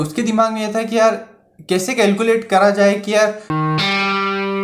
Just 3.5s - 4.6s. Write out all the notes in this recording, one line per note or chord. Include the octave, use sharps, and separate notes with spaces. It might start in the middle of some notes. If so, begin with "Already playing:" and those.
Already playing: D#3
G3